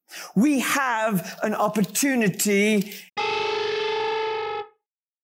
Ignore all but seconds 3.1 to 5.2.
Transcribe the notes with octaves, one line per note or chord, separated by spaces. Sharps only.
G#4 A4